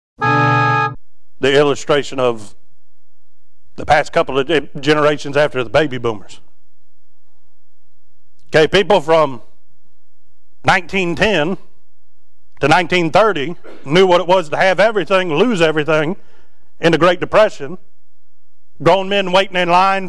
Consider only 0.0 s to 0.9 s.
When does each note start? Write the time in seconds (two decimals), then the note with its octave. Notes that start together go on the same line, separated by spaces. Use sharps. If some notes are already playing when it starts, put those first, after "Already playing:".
0.22 B2 D3 A4 G#5 D#6